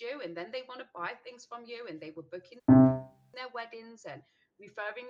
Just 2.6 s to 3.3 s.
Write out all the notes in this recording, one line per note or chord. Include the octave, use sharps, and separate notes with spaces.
C3